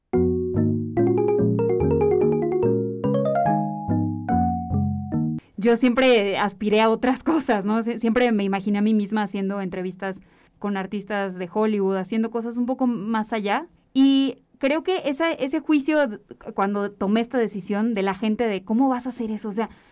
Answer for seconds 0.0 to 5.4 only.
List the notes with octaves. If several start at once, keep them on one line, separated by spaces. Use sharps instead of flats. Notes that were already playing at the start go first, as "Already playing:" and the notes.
F2 F3 B3 F#4
G#2 D#3 A#3 D#4
A#2 G#3 C#4 F4
F#4
G#4
G#4
A#2 F3 G#3 C#4
A#4
F#4
F2 D#3 A#3 C#4 G#4
A#4
G#4
F#4
D#3 A#3 D#4 G#4
G#4
F4
F#4
A#2 G#3 C#4 A#4
C#3 G#3 C#4 B4
C#5
D#5
F5
D#3 G#3 D#4 G#5
G#2 F3 B3 D#4
F2 F3 A#3 C#4 F#5
F#2 C#3 G#3
D#3 A#3 D#4